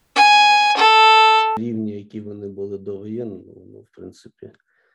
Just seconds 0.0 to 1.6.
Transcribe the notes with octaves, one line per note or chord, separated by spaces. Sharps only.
G#5
A4